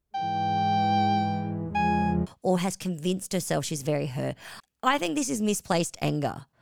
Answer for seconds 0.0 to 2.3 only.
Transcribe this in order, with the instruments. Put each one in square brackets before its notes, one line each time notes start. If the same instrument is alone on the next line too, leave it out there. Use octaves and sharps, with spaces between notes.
[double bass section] G#2 E3 G#3 [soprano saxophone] G5
[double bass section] E2 C#3 F3 G#3 [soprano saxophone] G#5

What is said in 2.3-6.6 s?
or has convinced herself she's very hurt. I think this is misplaced anger.